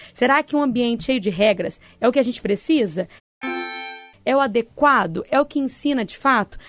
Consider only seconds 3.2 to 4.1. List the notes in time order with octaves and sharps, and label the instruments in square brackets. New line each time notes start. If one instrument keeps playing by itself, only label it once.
[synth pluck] C4 F4 [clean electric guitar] A4 [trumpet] G5